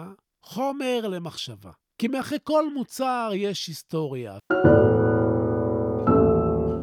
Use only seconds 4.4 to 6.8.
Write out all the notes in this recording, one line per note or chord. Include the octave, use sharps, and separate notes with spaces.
F#4 C#5 F6
E1 A2 F#4 D5 F#6
D#1 A1 A3 E6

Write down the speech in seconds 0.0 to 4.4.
אה? חומר למחשבה. כי מאחורי כל מוצר יש היסטוריה